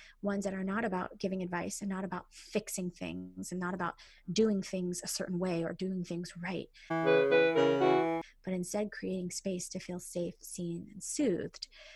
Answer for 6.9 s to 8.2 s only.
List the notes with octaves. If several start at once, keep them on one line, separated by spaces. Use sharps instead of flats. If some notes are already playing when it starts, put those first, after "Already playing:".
Already playing: E3
C#3 B4
E3 B4
C#3 A#4
E3 F#4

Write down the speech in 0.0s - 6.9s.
ones that are not about giving advice and not about fixing things and not about doing things a certain way or doing things right,